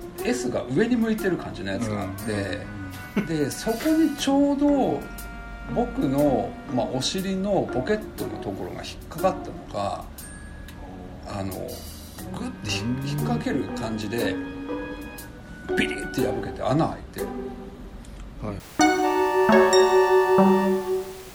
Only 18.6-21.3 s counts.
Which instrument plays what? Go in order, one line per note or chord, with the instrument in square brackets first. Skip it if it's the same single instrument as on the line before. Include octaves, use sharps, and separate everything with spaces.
[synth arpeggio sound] D#4 F#5 [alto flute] F#4
[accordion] D5 A5 A#5
[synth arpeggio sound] A3 C#5
A#6
G3